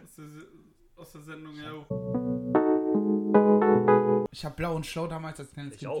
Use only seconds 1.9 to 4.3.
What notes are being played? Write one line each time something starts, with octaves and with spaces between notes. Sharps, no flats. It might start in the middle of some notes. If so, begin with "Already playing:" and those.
Already playing: C#2 B2 F#3 A4 C#5
B3
D#4 F#4 A4
G#3
G#3 G#4 B4
F#4 A4
B2
G#4 B4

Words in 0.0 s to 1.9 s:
aus, der, aus der Sendung, ja.